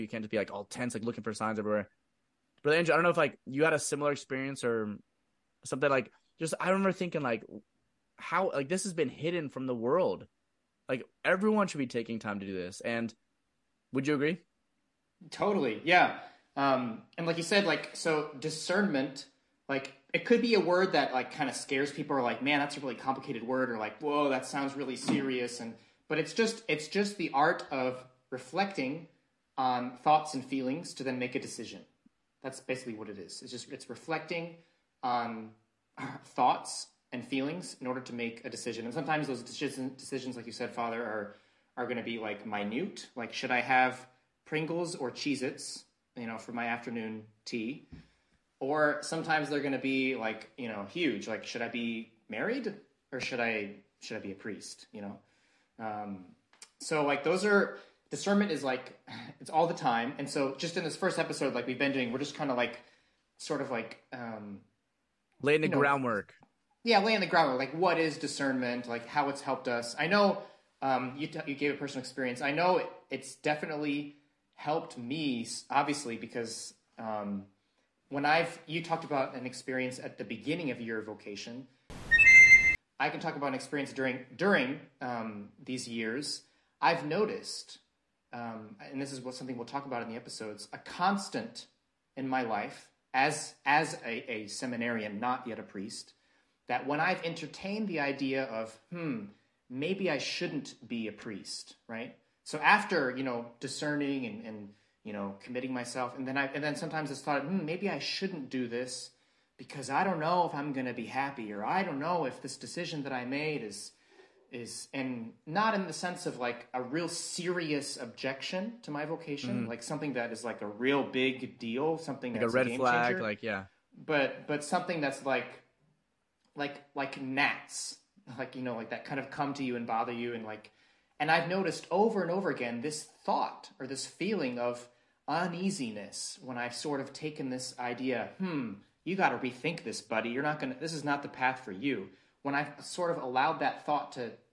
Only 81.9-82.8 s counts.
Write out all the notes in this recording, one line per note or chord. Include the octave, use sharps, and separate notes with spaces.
A#6
E7
C7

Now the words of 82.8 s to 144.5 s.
I can talk about an experience during during um, these years. I've noticed um, and this is what something we'll talk about in the episodes, a constant in my life as as a, a seminarian, not yet a priest, that when I've entertained the idea of, hmm, maybe I shouldn't be a priest, right? So after you know discerning and, and you know committing myself, and then I and then sometimes it's thought, hmm, maybe I shouldn't do this because I don't know if I'm going to be happy, or I don't know if this decision that I made is is and not in the sense of like a real serious objection to my vocation, mm-hmm. like something that is like a real big deal, something like that's a red a flag, changer. like yeah. But but something that's like like like gnats, like you know, like that kind of come to you and bother you and like and I've noticed over and over again this thought or this feeling of uneasiness when I've sort of taken this idea, hmm, you got to rethink this, buddy. You're not going to, this is not the path for you when I've sort of allowed that thought to,